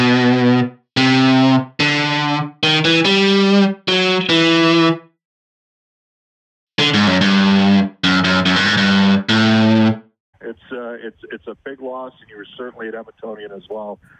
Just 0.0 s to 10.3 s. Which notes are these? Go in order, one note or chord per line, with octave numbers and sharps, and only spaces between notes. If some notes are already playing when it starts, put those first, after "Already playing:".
Already playing: B2
C3
D3
D#3
E3
G3
F#3
E3
D3
G#2
F#2
G2
F#2
F#2
F#2
G2
G#2
G2
A2